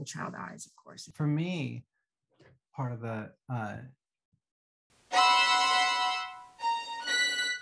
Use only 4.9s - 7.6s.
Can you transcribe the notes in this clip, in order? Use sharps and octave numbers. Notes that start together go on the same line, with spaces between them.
F#5 B5 C6 E6
A#5
F#6 B6